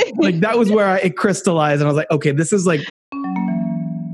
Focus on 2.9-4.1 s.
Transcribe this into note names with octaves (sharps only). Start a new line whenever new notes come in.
C#4
F#3
A#3
E3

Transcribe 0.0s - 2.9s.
like that was where I, it crystallized, and I was like, "Okay, this is like